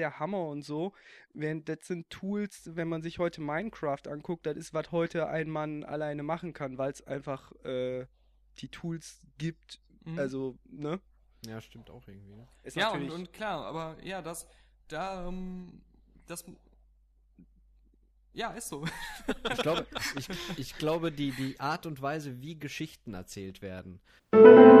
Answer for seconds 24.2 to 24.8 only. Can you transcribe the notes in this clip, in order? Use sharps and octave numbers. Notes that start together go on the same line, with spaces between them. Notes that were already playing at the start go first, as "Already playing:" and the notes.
A3 A4
B3 B4
C4 C5